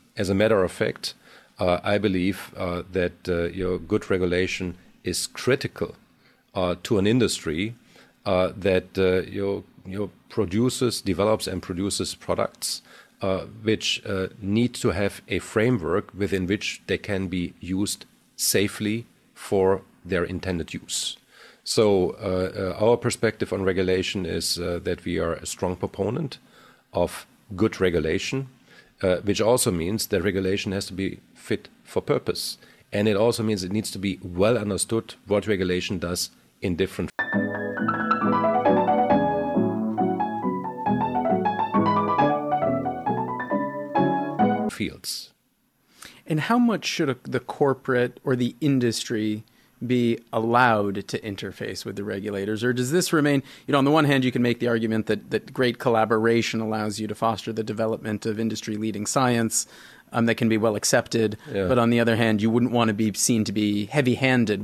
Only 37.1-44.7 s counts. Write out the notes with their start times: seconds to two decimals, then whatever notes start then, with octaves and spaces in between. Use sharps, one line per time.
37.19 A6
37.33 G#2 G#3 B3 D4 A6
37.55 G#6
37.77 A2 E3 B3 F#6
37.88 E6
37.94 G#6
38.00 F#6
38.11 E6
38.21 A2 E3 G#3 B3 D6
38.32 B5
38.44 E5
38.54 F#5
38.65 A2 F#3 B3 D4 G#5
38.77 A5
38.87 F#5
38.98 F#5
39.10 E2 C#3 G#3 D4 G#5
39.54 A2 F#3 C#4 E4
39.98 A2 F#3 C#4 E4 F#5
40.20 G#5
40.42 C#3 F#3 B3 B5
40.64 A5
40.86 E2 B2 G#3 G#5
41.01 A5
41.15 F#5
41.25 E5
41.29 G#2 F#3 A3 F#5
41.45 G#5
41.59 A5
41.74 G#2 E3 G#3 C#6
41.86 B5
41.96 D6
42.08 B5
42.18 D3 A3 D4 G#5
42.29 F#5
42.52 F#5
42.62 E2 B2 A3 C#4 E5
42.85 F#5
43.06 B2 F#3 A3 G#5
43.17 A5
43.28 B5
43.40 A6
43.50 C#3 G#3 D4 B5
43.95 D3 F#3 C#4 E4 G#5
44.39 A2 G#3 B3 F#5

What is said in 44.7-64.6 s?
fields. And how much should the corporate or the industry be allowed to interface with the regulators? Or does this remain, you know, on the one hand, you can make the argument that, that great collaboration allows you to foster the development of industry leading science um, that can be well accepted. Yeah. But on the other hand, you wouldn't want to be seen to be heavy handed